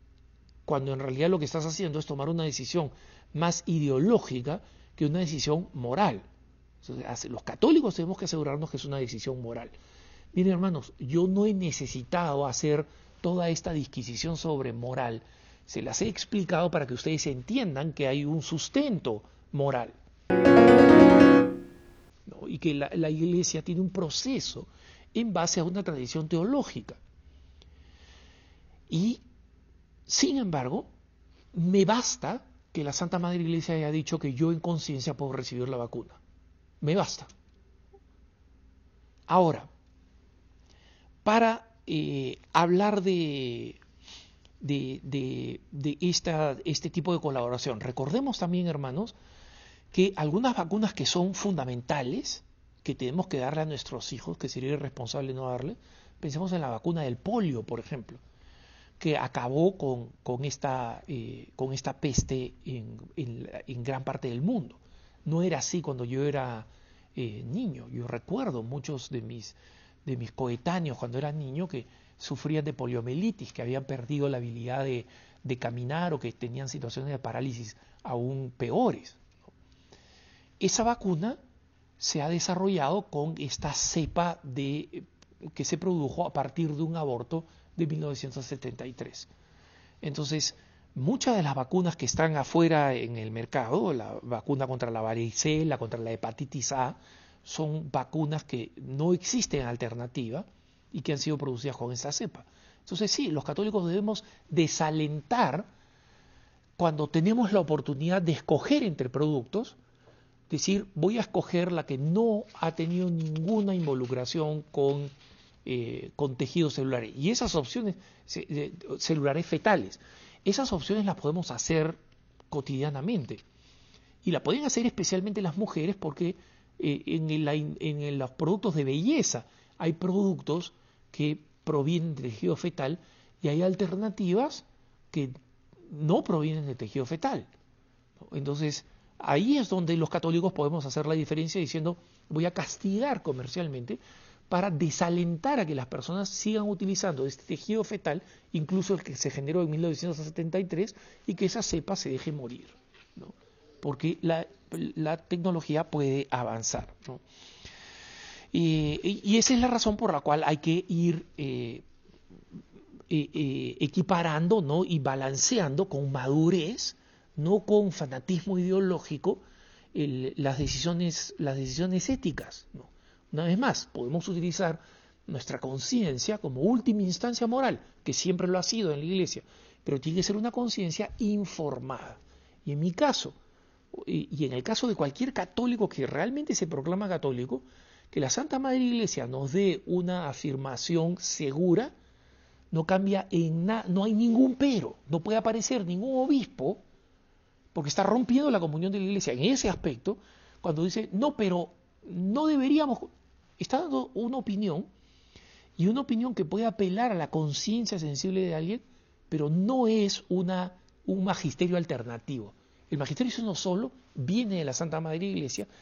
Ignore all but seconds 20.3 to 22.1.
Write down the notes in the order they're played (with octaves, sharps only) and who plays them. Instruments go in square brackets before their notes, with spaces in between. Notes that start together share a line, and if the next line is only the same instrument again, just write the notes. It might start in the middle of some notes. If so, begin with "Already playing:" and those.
Already playing: [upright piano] A#2 F#3 B3 C#4 F#4 G#4
A#2 F#3 C#4
A#3
B3
C#4
A#2 F#3 D#4
C#4
D#4
C#4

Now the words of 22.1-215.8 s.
y que la, la iglesia tiene un proceso en base a una tradición teológica. Y, sin embargo, me basta que la Santa Madre Iglesia haya dicho que yo en conciencia puedo recibir la vacuna. Me basta. Ahora, para eh, hablar de, de, esta, este tipo de colaboración, recordemos también, hermanos, que algunas vacunas que son fundamentales, que tenemos que darle a nuestros hijos, que sería irresponsable no darle, pensemos en la vacuna del polio, por ejemplo, que acabó con, esta, eh, con esta peste en, en gran parte del mundo. No era así cuando yo era eh, niño. Yo recuerdo muchos de mis, de mis coetáneos cuando eran niños que sufrían de poliomielitis, que habían perdido la habilidad de, caminar o que tenían situaciones de parálisis aún peores. Esa vacuna se ha desarrollado con esta cepa de, que se produjo a partir de un aborto de 1973. Entonces, muchas de las vacunas que están afuera en el mercado, la vacuna contra la varicela, contra la hepatitis A, son vacunas que no existen alternativa y que han sido producidas con esta cepa. Entonces sí, los católicos debemos desalentar cuando tenemos la oportunidad de escoger entre productos, decir, voy a escoger la que no ha tenido ninguna involucración con, eh, con tejidos celulares. Y esas opciones celulares fetales. Esas opciones las podemos hacer cotidianamente. Y la pueden hacer especialmente las mujeres porque eh, en, los productos de belleza hay productos que provienen de tejido fetal y hay alternativas que no provienen de tejido fetal. Entonces, ahí es donde los católicos podemos hacer la diferencia diciendo voy a castigar comercialmente para desalentar a que las personas sigan utilizando este tejido fetal, incluso el que se generó en 1973, y que esa cepa se deje morir, ¿no? porque la, tecnología puede avanzar. ¿no? Y, esa es la razón por la cual hay que ir eh, eh, eh, equiparando ¿no? y balanceando con madurez, no con fanatismo ideológico, las, decisiones, las decisiones éticas. ¿no? Una vez más, podemos utilizar nuestra conciencia como última instancia moral, que siempre lo ha sido en la iglesia, pero tiene que ser una conciencia informada. Y en mi caso, y en el caso de cualquier católico que realmente se proclama católico, que la Santa Madre Iglesia nos dé una afirmación segura, no cambia en nada, no hay ningún pero, no puede aparecer ningún obispo, porque está rompiendo la comunión de la Iglesia en ese aspecto, cuando dice, no, pero no deberíamos, está dando una opinión, y una opinión que puede apelar a la conciencia sensible de alguien, pero no es una, un magisterio alternativo. El magisterio es uno solo, viene de la Santa Madre Iglesia,